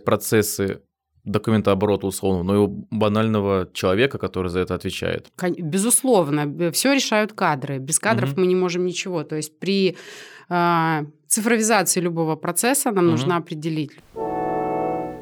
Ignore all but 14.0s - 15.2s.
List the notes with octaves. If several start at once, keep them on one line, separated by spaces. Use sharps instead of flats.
B1 E3 F#3 A3 A4